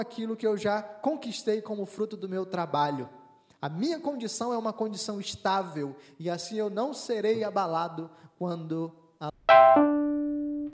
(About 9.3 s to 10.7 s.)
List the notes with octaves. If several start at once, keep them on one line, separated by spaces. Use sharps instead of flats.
E5 G5 C6
D4